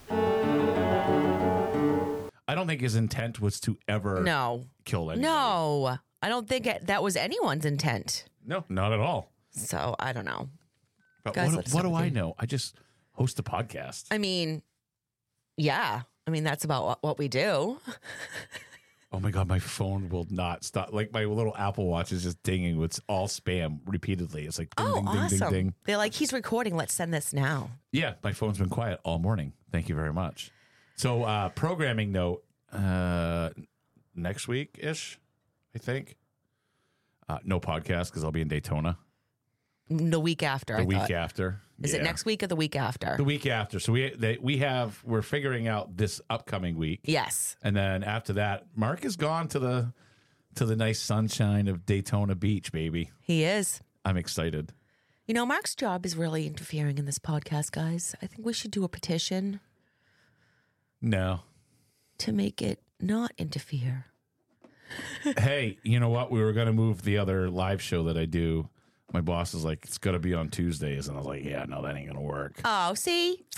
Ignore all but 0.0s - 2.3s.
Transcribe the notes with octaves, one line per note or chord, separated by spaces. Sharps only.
F#2 A3
G3
D3
F#2
F#2 F#3
G3
D3
F#2
F#2 A3
G3
D3
F#2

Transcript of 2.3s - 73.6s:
I don't think his intent was to ever No, kill anybody. no, I don't think it, that was anyone's intent. no, not at all. So I don't know. But Guys, what, what do I know? I just host a podcast. I mean, yeah. I mean, that's about what, what we do. Oh my god, my phone will not stop. Like my little Apple Watch is just dinging with all spam repeatedly. It's like ding, Oh, ding, ding, awesome. ding, ding. They're like, he's recording. Let's send this now. Yeah, my phone's been quiet all morning. Thank you very much. So, uh, programming note uh, next week ish, I think. Uh, no podcast because I'll be in Daytona The week after. the I week thought. after. Is it next week or the week after? The week after. So we they, we have we're figuring out this upcoming week, yes. and then after that, Mark is gone to the to the nice sunshine of Daytona Beach, baby. He is. I'm excited. You know, Mark's job is really interfering in this podcast, guys. I think we should do a petition No, to make it not interfere. hey, you know what? We were going to move the other live show that I do. My boss is like, it's got to be on Tuesdays. And I was like, yeah, no, that ain't going to work. Oh, see?